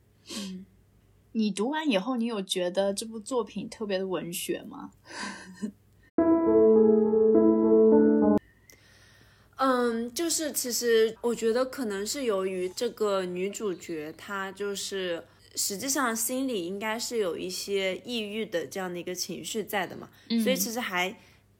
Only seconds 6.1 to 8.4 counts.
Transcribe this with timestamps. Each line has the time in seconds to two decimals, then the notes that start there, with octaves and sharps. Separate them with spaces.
6.18 E4
6.46 A3
6.76 G#4
7.05 A3
7.35 E4
7.63 A3
7.92 D4
8.22 G#3